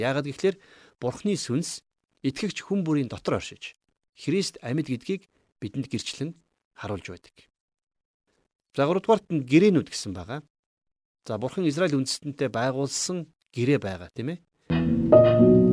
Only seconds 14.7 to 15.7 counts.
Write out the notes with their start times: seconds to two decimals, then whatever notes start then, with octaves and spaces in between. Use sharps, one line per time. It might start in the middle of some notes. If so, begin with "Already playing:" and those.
Already playing: E2
14.86 F#1
15.12 A#2 D#5
15.39 B1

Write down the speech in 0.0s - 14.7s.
Яагаад гэвэл Бурхны сүнс итгэгч хүн бүрийн дотор оршиж Христ амьд гэдгийг бидэнд гэрчлэн харуулж байдаг. За 3 дугаарт нь гэрээнүүд гэсэн байгаа. За Бурхан Израиль үндэстэнтэй байгуулсан гэрээ байгаа тийм ээ.